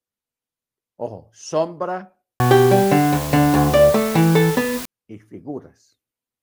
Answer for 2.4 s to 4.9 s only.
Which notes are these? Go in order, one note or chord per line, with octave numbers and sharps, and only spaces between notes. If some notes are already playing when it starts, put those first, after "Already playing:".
Already playing: B2
G4
G3
D3
D2
D3
D2
D5
A3
E3
A4
B3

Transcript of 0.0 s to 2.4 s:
Ojo, sombra